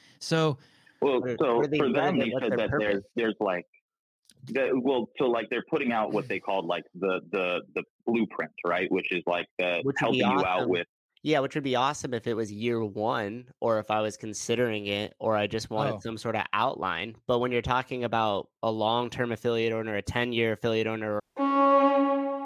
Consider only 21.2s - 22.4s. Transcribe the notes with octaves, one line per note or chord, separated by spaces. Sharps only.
C#4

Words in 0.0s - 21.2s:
So. Well, so for them, they, said that there's there's like the, well, so like they're putting out what they called like the the the blueprint, right? Which is like the helping awesome. you out with Yeah, which would be awesome if it was year one or if I was considering it or I just wanted Oh. some sort of outline. But when you're talking about a long term affiliate owner, a 10 year affiliate owner,